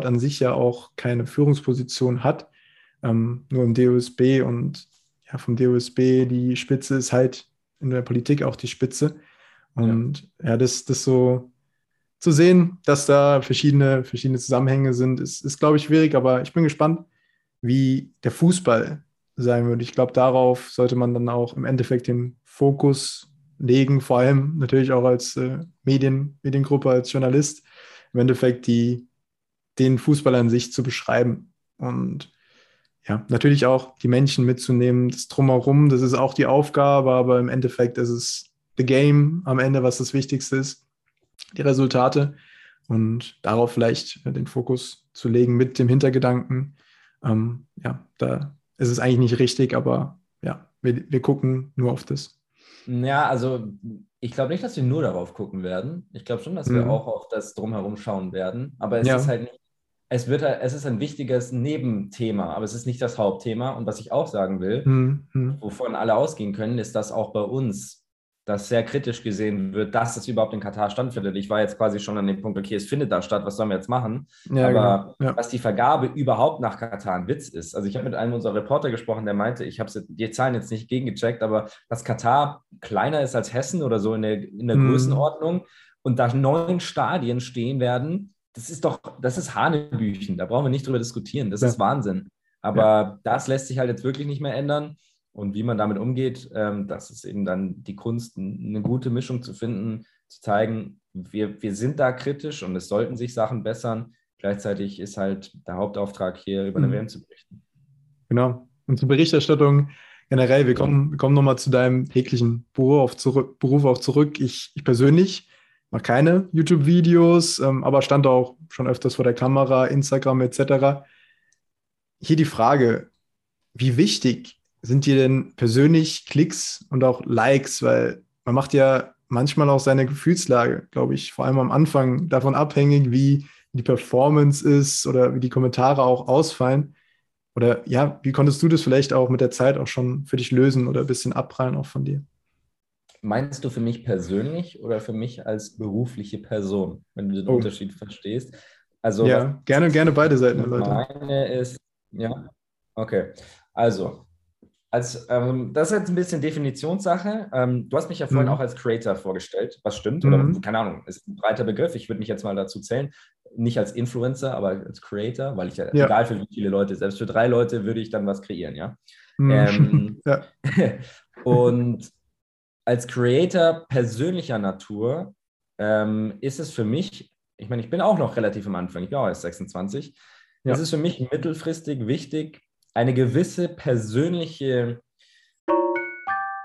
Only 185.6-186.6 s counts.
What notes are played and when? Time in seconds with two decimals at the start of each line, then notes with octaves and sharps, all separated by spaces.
185.68 E4 F4 C#5 D5 A#5 C#6
185.96 F#6 C#7
186.27 G5 D6 G6 A6